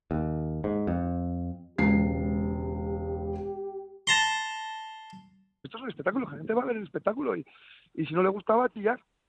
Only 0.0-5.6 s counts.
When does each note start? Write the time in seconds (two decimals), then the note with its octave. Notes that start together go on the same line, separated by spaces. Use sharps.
0.11 D#2
0.64 G#2
0.87 F2
1.78 E1 C#2 G4 C7
4.07 A5 A#5 C6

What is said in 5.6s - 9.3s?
esto es un espectáculo, la gente va a ver el espectáculo y, y si no le gusta va a chillar,